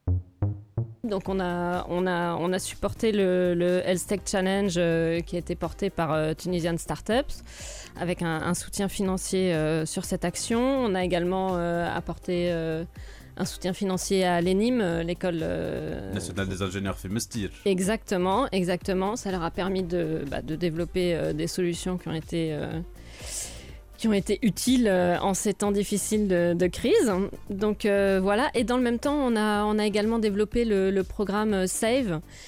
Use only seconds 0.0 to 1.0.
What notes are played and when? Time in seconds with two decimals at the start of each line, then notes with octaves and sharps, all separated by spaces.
0.07 F#2
0.42 G#2
0.77 A#2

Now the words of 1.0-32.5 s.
Donc on a, on a, on a supporté le, le Health Tech Challenge euh, qui a été porté par Tunisian Startups avec un, un soutien financier sur cette action. On a également apporté un soutien financier à l'ENIM, euh, l'école euh, nationale des ingénieurs Fumestir. Exactement, exactement. Ça leur a permis de, bah, de développer euh, des solutions qui ont été qui ont été utiles en ces temps difficiles de, crise. Donc voilà. Et dans le même temps, on a on a également développé le, programme Save